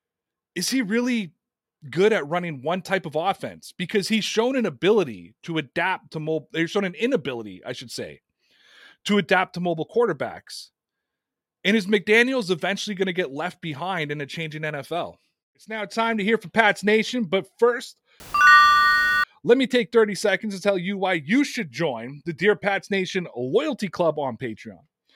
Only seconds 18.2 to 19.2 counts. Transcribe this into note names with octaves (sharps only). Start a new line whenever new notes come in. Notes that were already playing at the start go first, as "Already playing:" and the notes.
D6
F#6
A#6